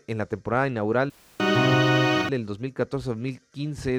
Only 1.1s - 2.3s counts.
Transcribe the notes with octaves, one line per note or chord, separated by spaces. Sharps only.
G3 D#4 F#4
C3
F#2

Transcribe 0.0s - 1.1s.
en la temporada inaugural